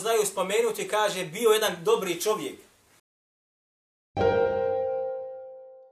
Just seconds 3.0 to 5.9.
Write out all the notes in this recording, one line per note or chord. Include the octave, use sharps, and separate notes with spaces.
A#4 C5 C#5 E5 G5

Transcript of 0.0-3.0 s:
znaju spomenuti, kaže, bio jedan dobri čovjek